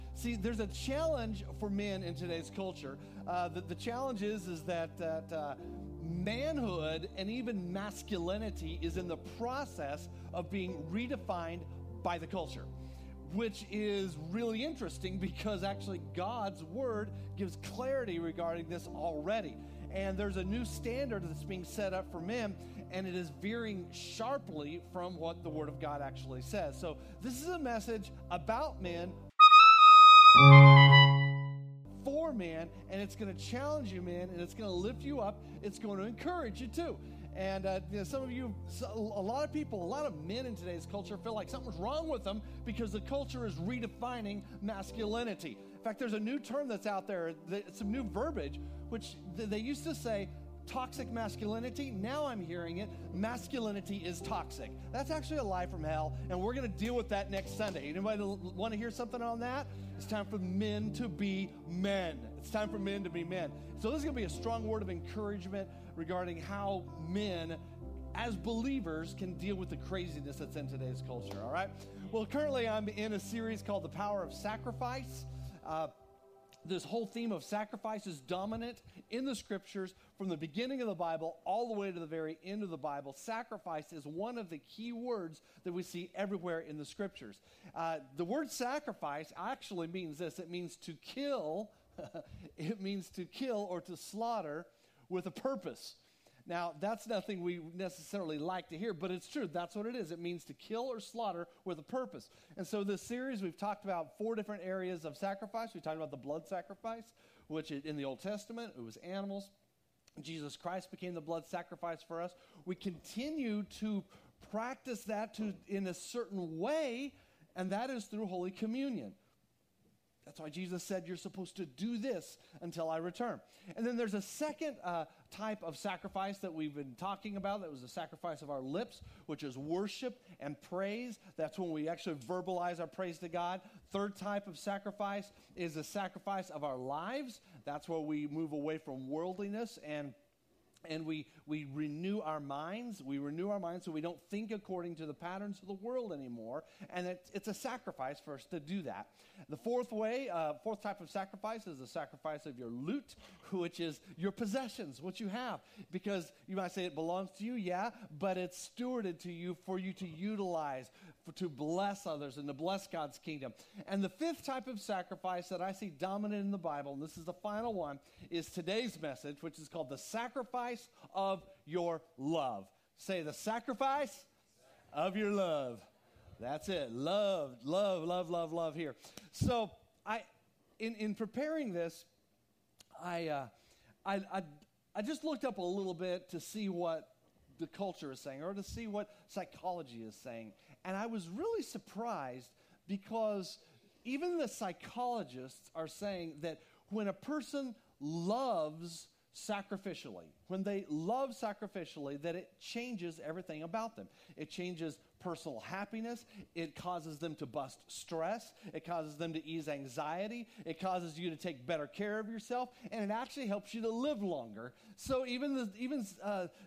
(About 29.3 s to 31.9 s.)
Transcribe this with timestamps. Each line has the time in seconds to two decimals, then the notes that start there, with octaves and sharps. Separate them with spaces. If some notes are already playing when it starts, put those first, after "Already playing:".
29.39 D#6
29.51 D#6
29.59 E6
29.78 D#6
30.38 C#3 D6
30.51 C6
30.63 C6
30.77 B5
30.90 B5